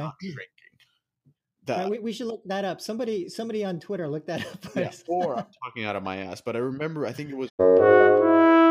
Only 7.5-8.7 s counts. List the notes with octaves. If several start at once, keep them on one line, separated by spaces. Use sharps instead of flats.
F#2
G#2 F#4
G#2
E4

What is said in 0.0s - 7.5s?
not hmm. shrinking. That, we, we, should look that up. Somebody somebody on Twitter look that up. Yeah, or I'm talking out of my ass, but I remember I think it was